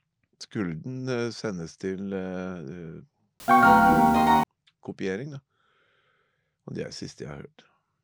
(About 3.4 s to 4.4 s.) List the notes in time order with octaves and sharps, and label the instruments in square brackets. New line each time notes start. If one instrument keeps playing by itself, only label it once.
[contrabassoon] B2 [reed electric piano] F5 G5 C#6
[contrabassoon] D1 [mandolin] B4 A#5 F6
[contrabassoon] D#2
[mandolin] D#5 C6
C#4 F#5 A#5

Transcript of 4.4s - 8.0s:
kopiering, da. Og det er det siste jeg har hørt.